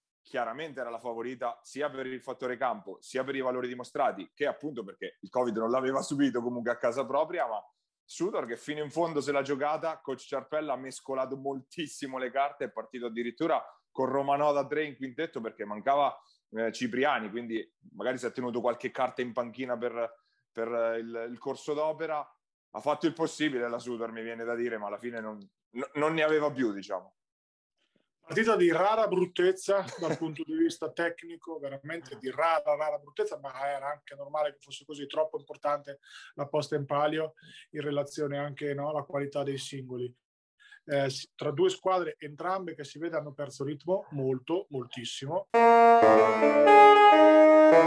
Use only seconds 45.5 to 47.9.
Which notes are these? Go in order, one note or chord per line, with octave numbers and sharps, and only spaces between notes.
A#3
A2
A3
D4
G#4
G#4
D#4
E3